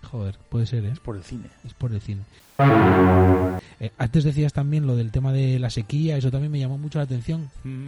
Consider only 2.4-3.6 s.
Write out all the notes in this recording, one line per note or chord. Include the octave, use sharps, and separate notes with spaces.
C#3
A2
F#2